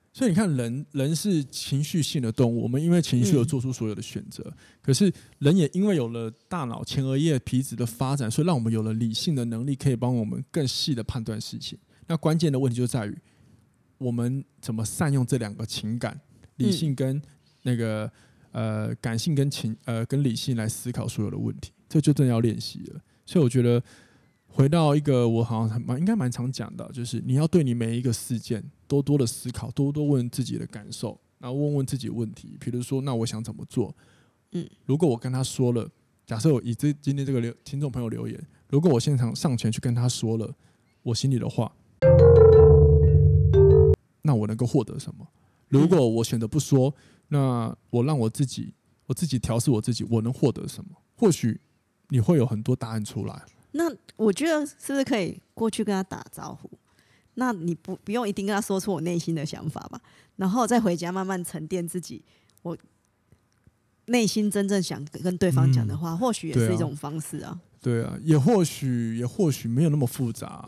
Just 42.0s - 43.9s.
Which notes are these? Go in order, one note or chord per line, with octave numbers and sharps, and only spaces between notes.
F2 C3 D#3 C5
A#4
A4
D#2 D3 A4
G2 D3
F2 D3 G4
A4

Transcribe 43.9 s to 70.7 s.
那我能够获得什么？如果我选择不说，那我让我自己。我自己调试我自己，我能获得什么？或许你会有很多答案出来。那我觉得是不是可以过去跟他打招呼？那你不不用一定跟他说出我内心的想法吧？然后再回家慢慢沉淀自己，我内心真正想跟对方讲的话，嗯、或许也是一种方式啊。对啊，也或许也或许没有那么复杂。